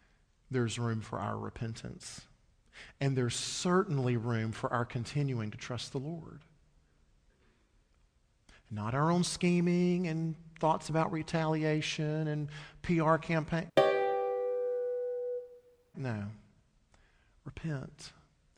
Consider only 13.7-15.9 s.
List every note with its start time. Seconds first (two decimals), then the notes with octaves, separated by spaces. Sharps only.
13.77 G4 B4 C#5 D#5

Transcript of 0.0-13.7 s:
there's room for our repentance. And there's certainly room for our continuing to trust the Lord. Not our own scheming and thoughts about retaliation and PR campaign.